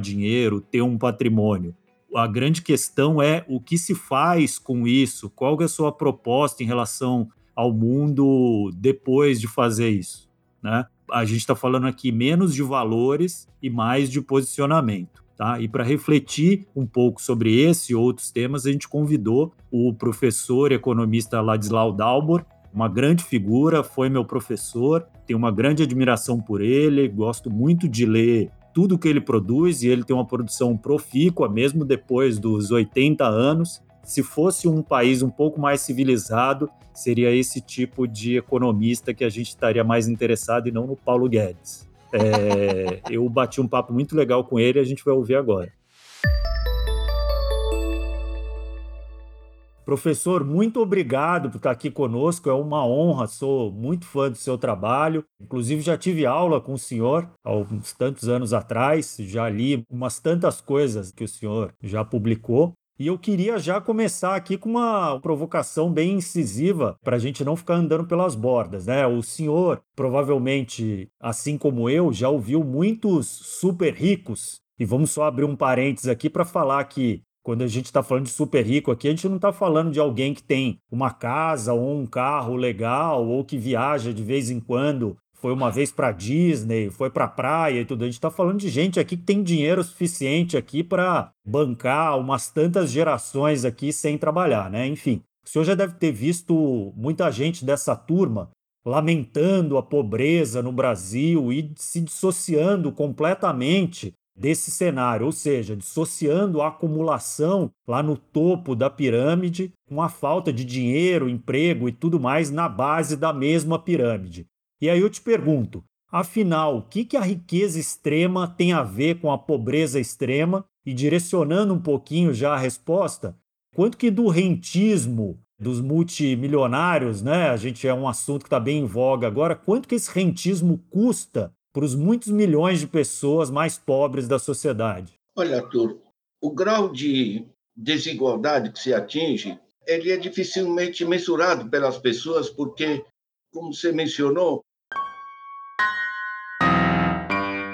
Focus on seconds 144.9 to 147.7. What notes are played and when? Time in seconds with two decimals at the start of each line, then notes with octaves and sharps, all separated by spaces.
144.92 C#6 G6
145.79 C6 F#6 G#6 A#6
146.61 B1 E2 C4 D#6 A#6
147.30 G2 D7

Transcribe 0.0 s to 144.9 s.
dinheiro, ter um patrimônio. A grande questão é o que se faz com isso, qual é a sua proposta em relação ao mundo depois de fazer isso, né? A gente está falando aqui menos de valores e mais de posicionamento. Tá? E para refletir um pouco sobre esse e outros temas, a gente convidou o professor economista Ladislau Dalbor, uma grande figura, foi meu professor, tenho uma grande admiração por ele, gosto muito de ler tudo que ele produz e ele tem uma produção profícua, mesmo depois dos 80 anos. Se fosse um país um pouco mais civilizado, seria esse tipo de economista que a gente estaria mais interessado e não no Paulo Guedes. É, eu bati um papo muito legal com ele a gente vai ouvir agora. Professor, muito obrigado por estar aqui conosco. É uma honra, sou muito fã do seu trabalho. Inclusive, já tive aula com o senhor há uns tantos anos atrás, já li umas tantas coisas que o senhor já publicou. E eu queria já começar aqui com uma provocação bem incisiva para a gente não ficar andando pelas bordas, né? O senhor, provavelmente, assim como eu, já ouviu muitos super ricos. E vamos só abrir um parênteses aqui para falar que quando a gente está falando de super rico aqui, a gente não está falando de alguém que tem uma casa ou um carro legal ou que viaja de vez em quando foi uma vez para Disney, foi para praia e tudo. A gente está falando de gente aqui que tem dinheiro suficiente aqui para bancar umas tantas gerações aqui sem trabalhar, né? Enfim, o senhor já deve ter visto muita gente dessa turma lamentando a pobreza no Brasil e se dissociando completamente desse cenário, ou seja, dissociando a acumulação lá no topo da pirâmide com a falta de dinheiro, emprego e tudo mais na base da mesma pirâmide. E aí eu te pergunto, afinal, o que, que a riqueza extrema tem a ver com a pobreza extrema? E direcionando um pouquinho já a resposta, quanto que do rentismo dos multimilionários, né? A gente é um assunto que está bem em voga agora. Quanto que esse rentismo custa para os muitos milhões de pessoas mais pobres da sociedade? Olha, Arthur, o grau de desigualdade que se atinge, ele é dificilmente mensurado pelas pessoas, porque, como você mencionou,